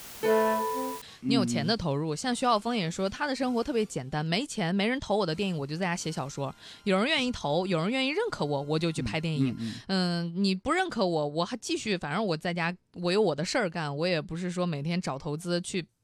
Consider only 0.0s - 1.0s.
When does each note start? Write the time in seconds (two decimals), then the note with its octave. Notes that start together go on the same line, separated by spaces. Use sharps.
0.23 A3 A4 B4 C5
0.74 C4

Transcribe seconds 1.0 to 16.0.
你有钱的投入。像徐晓峰也说，他的生活特别简单，没钱没人投我的电影，我就在家写小说。有人愿意投，有人愿意认可我，我就去拍电影。嗯，你不认可我，我还继续，反正我在家，我有我的事儿干，我也不是说每天找投资去。